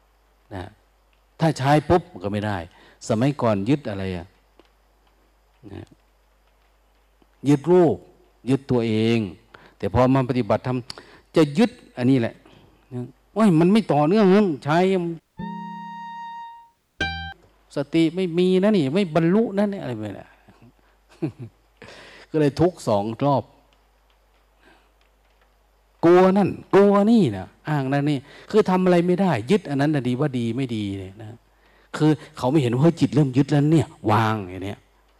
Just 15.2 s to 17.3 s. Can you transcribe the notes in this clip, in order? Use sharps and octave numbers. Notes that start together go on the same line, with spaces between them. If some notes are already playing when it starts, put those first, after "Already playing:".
F3 G#3 A#5
E2 G5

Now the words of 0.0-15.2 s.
นะถ้าใช้ปุ๊บก็ไม่ได้สมัยก่อนยึดอะไรอะนะยึดรูปยึดตัวเองแต่พอมาปฏิบัติทำจะยึดอันนี้แหละว่ามันไม่ต่อเนื่องใช้